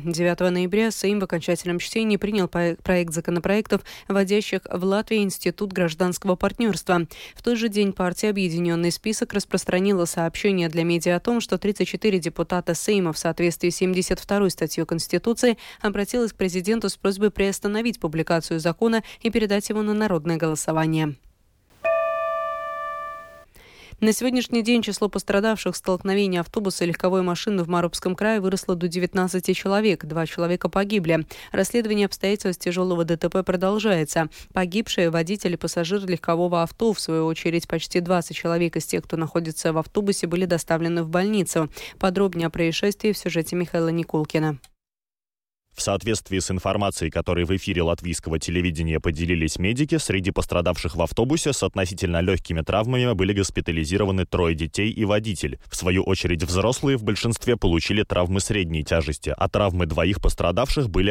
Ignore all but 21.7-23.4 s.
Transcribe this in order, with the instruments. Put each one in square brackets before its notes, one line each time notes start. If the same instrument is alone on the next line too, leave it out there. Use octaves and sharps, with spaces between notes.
[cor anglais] D5 [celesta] E5 D#7